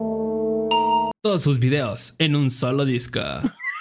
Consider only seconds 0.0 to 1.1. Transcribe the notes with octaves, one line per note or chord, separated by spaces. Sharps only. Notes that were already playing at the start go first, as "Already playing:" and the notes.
Already playing: D#2 D#3 A3
A#5